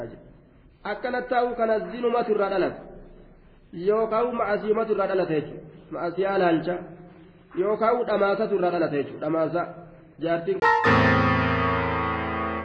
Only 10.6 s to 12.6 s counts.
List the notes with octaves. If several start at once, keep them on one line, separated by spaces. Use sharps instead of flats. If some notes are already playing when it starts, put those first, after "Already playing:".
A#4 A5 A#5 C6 E6 A#6
E2 A2 C4 A#4 D#6 A6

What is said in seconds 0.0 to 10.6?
جي ما ترى دلت يوكاو معسي ما ترى دلت يجو معسي على الجا يوكاو دماسة ترى دلت يجو دماسة جارتين